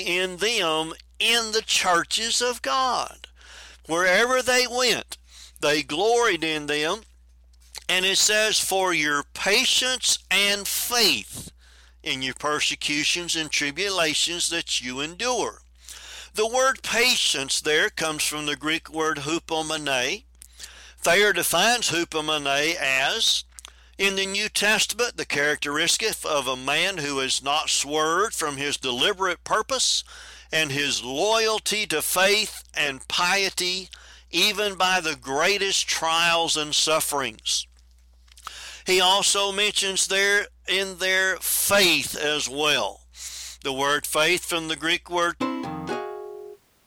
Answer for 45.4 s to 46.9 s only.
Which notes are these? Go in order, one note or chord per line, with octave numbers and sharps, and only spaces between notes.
C4 D4 E4 C5
F2 D#3
F#4 G#4 D#5 F5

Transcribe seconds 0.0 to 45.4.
in them in the churches of God. Wherever they went, they gloried in them and it says, For your patience and faith in your persecutions and tribulations that you endure. The word patience there comes from the Greek word hupomene. Thayer defines hupomene as, in the New Testament, the characteristic of a man who has not swerved from his deliberate purpose and his loyalty to faith and piety, even by the greatest trials and sufferings. He also mentions there in their faith as well. The word faith from the Greek word